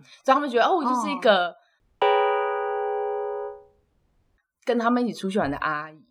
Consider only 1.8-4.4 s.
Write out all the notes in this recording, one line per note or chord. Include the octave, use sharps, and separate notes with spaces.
G#4 B4 C#5 G5 A#5 B5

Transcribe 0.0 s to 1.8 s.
所以他们觉得哦，我就是一个